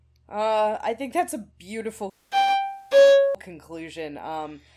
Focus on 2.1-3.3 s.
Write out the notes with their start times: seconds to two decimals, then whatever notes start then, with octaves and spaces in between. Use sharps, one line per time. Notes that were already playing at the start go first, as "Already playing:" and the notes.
2.33 G5
2.92 C#5